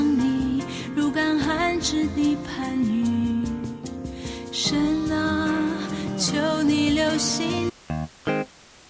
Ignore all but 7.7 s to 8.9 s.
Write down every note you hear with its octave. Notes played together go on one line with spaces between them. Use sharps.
D#2
D#3 G#3 C4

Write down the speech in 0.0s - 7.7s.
你如干旱之地盼雨，神啊，求你留心